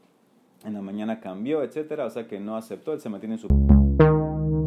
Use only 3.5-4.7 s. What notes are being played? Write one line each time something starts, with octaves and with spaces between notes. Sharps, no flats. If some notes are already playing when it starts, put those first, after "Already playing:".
Already playing: C#2
C#2
D#3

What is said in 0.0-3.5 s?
en la mañana cambió, etcétera, o sea que no aceptó, él se mantiene en su